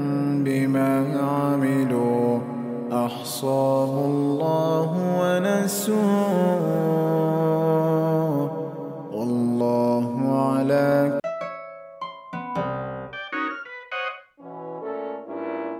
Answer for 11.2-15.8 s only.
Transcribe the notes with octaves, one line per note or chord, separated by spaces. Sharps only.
E5
C#5
C6
B3
C2
D5 G5
C#4 D#4 F#4 A#4 C#5
F6
B4
C5 C#5 D#5 F#5
B2 E3 C#4
A#2 A3 C#4 A4
G2 A#2 G#3 A#3 C#4 E4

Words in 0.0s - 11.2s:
بما عملوا. أحصاه الله ونسوه. والله على